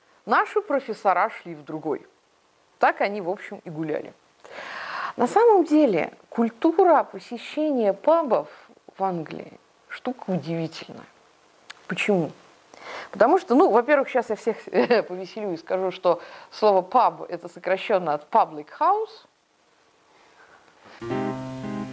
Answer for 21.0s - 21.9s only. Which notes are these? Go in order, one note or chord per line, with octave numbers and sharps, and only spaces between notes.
A#2
C3 G#3 D#4 G4
G#3 D#4 G4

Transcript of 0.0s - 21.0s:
наши профессора шли в другой. Так они, в общем, и гуляли. На самом деле культура посещения пабов в Англии штука удивительная. Почему? Потому что, ну, во-первых, сейчас я всех повеселю и скажу, что слово паб это сокращенно от public house.